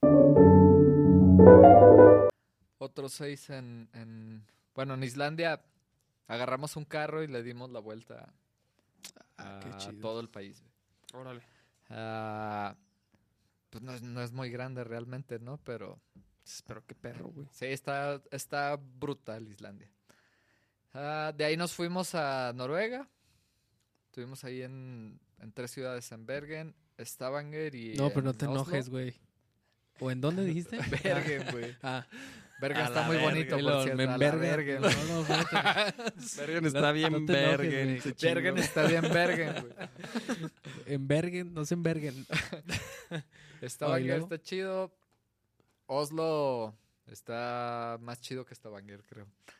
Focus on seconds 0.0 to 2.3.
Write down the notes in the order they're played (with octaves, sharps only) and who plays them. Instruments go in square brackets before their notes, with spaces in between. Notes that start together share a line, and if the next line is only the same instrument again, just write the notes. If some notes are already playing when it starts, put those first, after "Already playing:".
[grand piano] D3 D5
C#5
D3
F#2 A4
D3
D3
D3
F#2
F#2
G#2 A4
B4
G#2 C#5
F5
G#2 D5
B4
G#2 A4
B4
D5